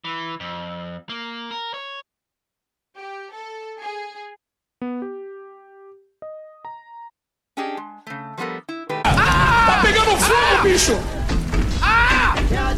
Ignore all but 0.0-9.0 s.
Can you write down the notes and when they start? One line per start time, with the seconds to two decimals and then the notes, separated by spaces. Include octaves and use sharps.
0.04 E3
0.40 F2
1.09 A#3
1.51 A#4
1.74 C#5
2.97 G4
3.34 A4
3.81 G#4
4.82 B3
5.02 G4
6.22 D#5
6.65 A#5
7.57 C#4 D4 G4 G#4 D#5
7.77 G#3
8.07 C#3 A3
8.38 F3 G3 A3 B3 A4 A#4
8.69 E4
8.89 B2 D#3 G#3 A3 G4 B4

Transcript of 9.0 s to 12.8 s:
Ah! Tá pegando fogo, bicho! Ah!